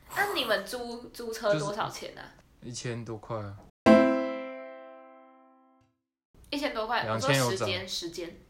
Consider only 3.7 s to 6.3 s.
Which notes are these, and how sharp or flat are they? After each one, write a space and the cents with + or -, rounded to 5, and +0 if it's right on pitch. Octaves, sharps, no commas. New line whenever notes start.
C4 +0 E4 +10 E5 +0